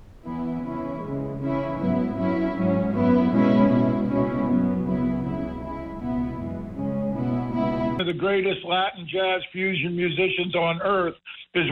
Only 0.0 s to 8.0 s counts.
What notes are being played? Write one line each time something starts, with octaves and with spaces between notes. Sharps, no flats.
E2 E3 B3 E4
C#3 E3 C#4 E4
C#3 E3 G#3
C#3 E3 C#4 E4
G#2 F#3 B3 E4
F#2 F#3 C#4 E4
G#2 F#3 C#4
F#2 F#3 B3 E4
B2 G#3 C#4 E4
B2 G#3 E4
C#2 B2 G#3 C#4 E4
F#2 F#3 B3
C#2 C#3 F#3 B3 E4
C#2 C#3 F#3 E4
C#3 G#3 E4
C#2 B2 B3 E4
F#2 E3 G#3
C#3 G#3 C#4
B2 B3 E4
C#2 B2 B3 E4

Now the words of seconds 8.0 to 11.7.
of the greatest Latin jazz fusion musicians on earth, is